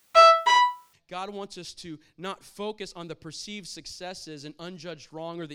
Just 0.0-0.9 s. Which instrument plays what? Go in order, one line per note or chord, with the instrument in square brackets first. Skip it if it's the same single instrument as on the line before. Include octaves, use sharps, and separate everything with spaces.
[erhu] E5
B5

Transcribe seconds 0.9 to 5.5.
God wants us to not focus on the perceived successes and unjudged wrong or the